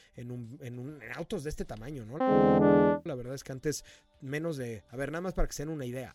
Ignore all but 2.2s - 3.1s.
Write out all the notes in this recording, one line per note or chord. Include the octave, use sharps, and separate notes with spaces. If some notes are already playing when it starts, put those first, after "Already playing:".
Already playing: C4
E2 D3 G#3
D4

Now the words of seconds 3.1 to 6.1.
La verdad es que antes menos de... A ver, nada más para que se den una idea.